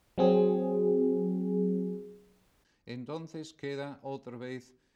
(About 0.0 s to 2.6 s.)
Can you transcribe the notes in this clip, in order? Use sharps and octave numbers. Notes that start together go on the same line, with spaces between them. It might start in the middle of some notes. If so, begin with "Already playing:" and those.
F#3 C4 G#4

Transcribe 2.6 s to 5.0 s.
entonces queda otra vez,